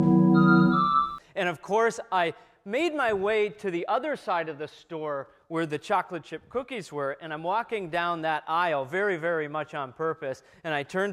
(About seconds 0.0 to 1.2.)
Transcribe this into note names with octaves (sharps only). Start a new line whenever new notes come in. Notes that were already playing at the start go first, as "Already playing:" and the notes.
Already playing: D#3 F#3 B3 E4
D#6 F6
D6 E6